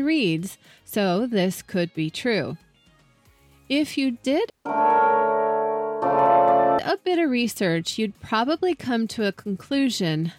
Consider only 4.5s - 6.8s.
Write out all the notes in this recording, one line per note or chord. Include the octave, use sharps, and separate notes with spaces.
D3 A3 A#4
C#5
A#4
C#3 F3 A3 D5
D5
E5
D5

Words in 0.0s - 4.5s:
reads, so this could be true. If you did